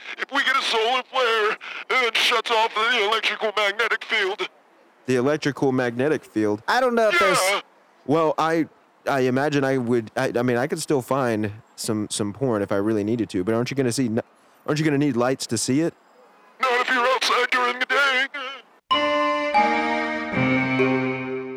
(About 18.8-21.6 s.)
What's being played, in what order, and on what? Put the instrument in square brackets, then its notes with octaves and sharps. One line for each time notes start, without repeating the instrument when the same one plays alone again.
[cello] D4 [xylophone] C6
[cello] A#3 D#4 [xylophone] G#5
[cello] C3
[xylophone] G4